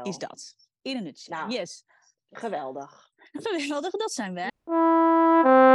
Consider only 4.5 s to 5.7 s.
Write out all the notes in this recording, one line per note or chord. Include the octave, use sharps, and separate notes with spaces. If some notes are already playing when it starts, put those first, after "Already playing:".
E4
C4